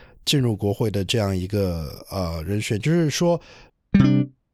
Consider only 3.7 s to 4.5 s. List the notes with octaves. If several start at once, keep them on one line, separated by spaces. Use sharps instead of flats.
C3 G3 D4